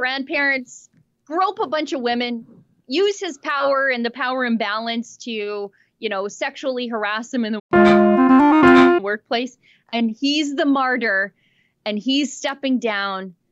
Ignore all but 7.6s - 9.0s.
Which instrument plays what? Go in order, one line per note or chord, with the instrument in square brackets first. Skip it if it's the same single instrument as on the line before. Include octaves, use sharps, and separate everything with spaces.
[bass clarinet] G#3 [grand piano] F4
[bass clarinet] C4
C4
D4
D#4
[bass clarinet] C4 [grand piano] F4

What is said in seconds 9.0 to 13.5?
workplace. And he's the martyr and he's stepping down